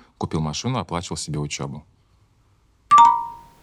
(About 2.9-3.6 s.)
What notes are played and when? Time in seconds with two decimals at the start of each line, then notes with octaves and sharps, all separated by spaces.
2.91 D6
2.98 A#5
3.05 B5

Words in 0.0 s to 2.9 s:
купил машину, оплачивал себе учебу.